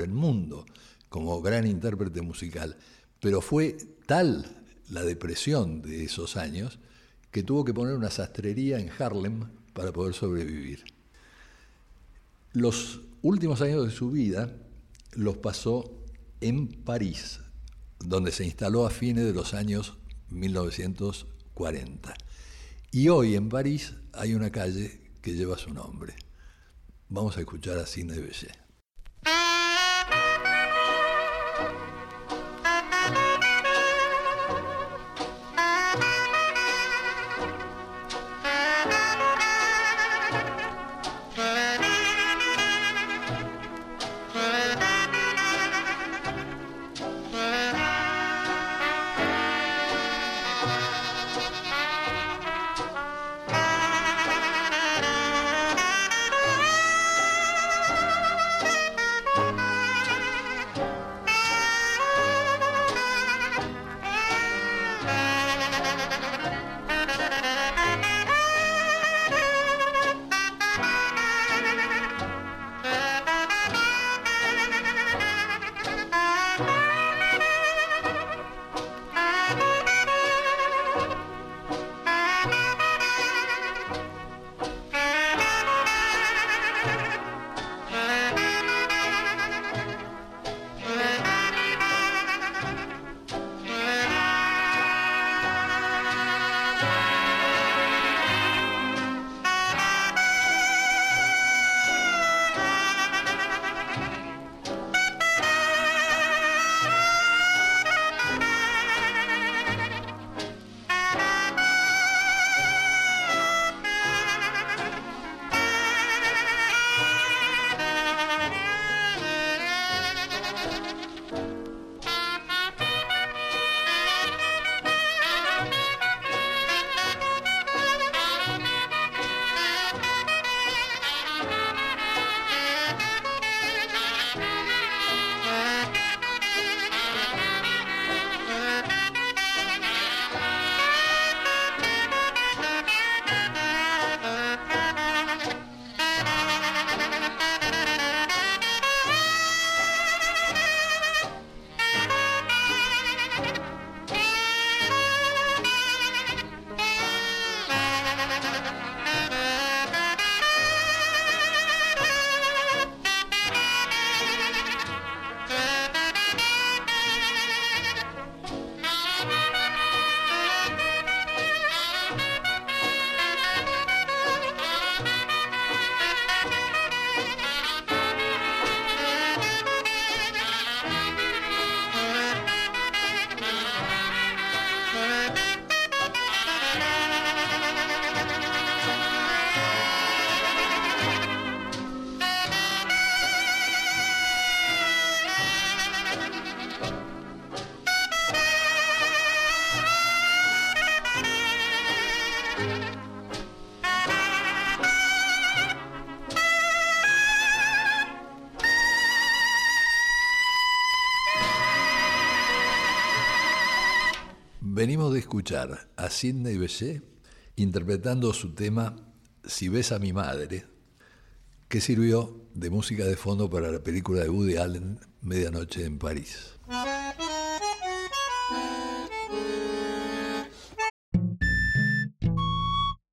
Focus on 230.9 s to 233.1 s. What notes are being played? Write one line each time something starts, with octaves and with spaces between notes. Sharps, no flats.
A2 F3 F#3
A#1 F#2 A6
C3 D#3 G#3
D#1 A2 E3
C#6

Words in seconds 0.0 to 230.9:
el mundo como gran intérprete musical, pero fue tal la depresión de esos años que tuvo que poner una sastrería en Harlem para poder sobrevivir. Los últimos años de su vida los pasó en París, donde se instaló a fines de los años 1940. Y hoy en París hay una calle que lleva su nombre. Vamos a escuchar a Bechet. Venimos escuchar a Sidney Bechet interpretando su tema Si ves a mi madre, que sirvió de música de fondo para la película de Woody Allen, Medianoche en París.